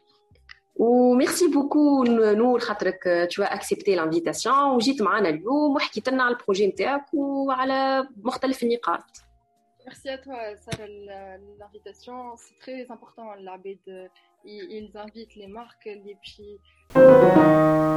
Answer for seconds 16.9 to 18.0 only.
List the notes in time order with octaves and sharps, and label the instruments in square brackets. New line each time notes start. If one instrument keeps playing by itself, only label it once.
[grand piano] D#2 D#3 F#3 C4 C5
B3 B4
F#3 F#4
D#3 D#4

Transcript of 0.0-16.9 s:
و merci beaucoup نور خاطرك تو accepté l'invitation وجيت معنا اليوم وحكيت لنا على ال projet نتاعك وعلى مختلف النقاط Merci à toi, Sarah, l'invitation. C'est très important, العباد. Ils invitent les marques, et puis